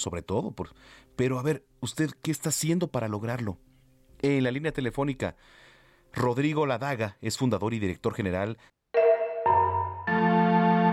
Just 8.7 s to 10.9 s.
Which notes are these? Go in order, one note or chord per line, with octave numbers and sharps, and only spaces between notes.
A#4 E5
F#2 B5
F3 A3 A6